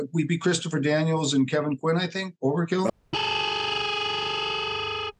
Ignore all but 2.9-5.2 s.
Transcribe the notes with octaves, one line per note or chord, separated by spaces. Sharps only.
G#4 A4